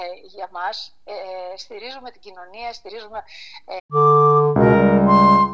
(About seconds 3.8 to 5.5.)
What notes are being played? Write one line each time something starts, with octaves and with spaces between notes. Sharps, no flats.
D3 D6
C#2 B2 A#4
G3
C6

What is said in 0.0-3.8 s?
για μας. Ε, στηρίζουμε την κοινωνία, στηρίζουμε